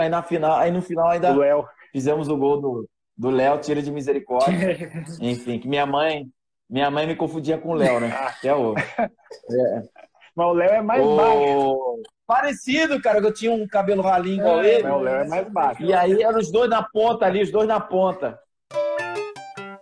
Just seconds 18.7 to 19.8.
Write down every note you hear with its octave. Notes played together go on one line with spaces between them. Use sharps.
E4 D5
A#2 F4 A5
G#4 G#5 A5
G5
G3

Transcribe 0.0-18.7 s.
Aí, na final, aí no final ainda fizemos o gol do, do Léo, tira de misericórdia. Enfim, que minha mãe, minha mãe me confundia com o Léo, né? Até o. É. Mas o Léo é mais o... baixo. Parecido, cara, que eu tinha um cabelo ralinho igual é, ele. o Léo é mais baixo. E aí eram os dois na ponta ali, os dois na ponta.